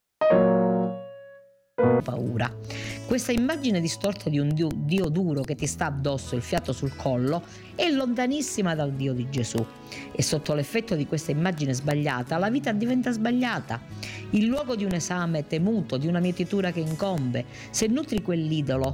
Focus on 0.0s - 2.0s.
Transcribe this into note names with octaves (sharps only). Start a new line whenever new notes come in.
D#5
A#2 F#3 A#3 C#5
B2 A#3 B4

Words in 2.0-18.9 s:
paura. Questa immagine distorta di un Dio, Dio duro che ti sta addosso, il fiato sul collo, è lontanissima dal Dio di Gesù. E sotto l'effetto di questa immagine sbagliata, la vita diventa sbagliata. Il luogo di un esame temuto, di una mietitura che incombe. Se nutri quell'idolo,